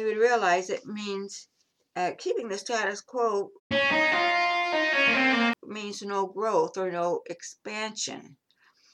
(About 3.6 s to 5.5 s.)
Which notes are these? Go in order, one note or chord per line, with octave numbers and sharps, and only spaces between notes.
C#4
D#4
F4
D#4
C#4
A#3
C4
A#3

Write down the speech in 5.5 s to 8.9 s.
means no growth or no expansion.